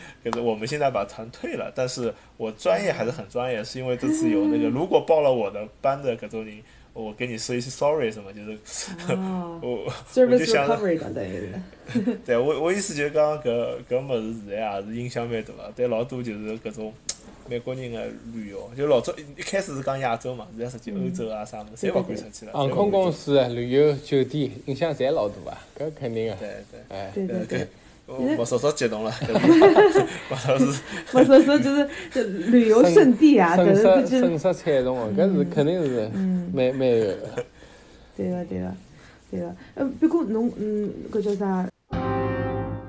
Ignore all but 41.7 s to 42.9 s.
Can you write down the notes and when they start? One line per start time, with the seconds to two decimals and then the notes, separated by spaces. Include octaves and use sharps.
41.92 A1 G#2 F3 C4 F#4 G4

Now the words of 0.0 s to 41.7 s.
搿只我们现在把团退了，但是我专业还是很专业，是因为这次有那个如果报了我的班的搿种人。我跟你说一些 sorry 什么，就是、哦 我我就想。对 我我意思就是讲搿搿物事现在也是影响蛮大个，对老多就是搿种美国人个旅游，就老早一开始是讲亚洲嘛，现在实际欧洲啊啥物事，侪勿敢出去了。航空公司、旅游、酒店影响侪老大啊，搿肯定个。对对。哎，对对对搿， 我 我稍稍激动了，我说是我说说就是旅游胜地啊， 损搿是失就损失惨重个，搿是肯定是蛮蛮有个。对个对个对个。呃，不过侬嗯，搿叫啥？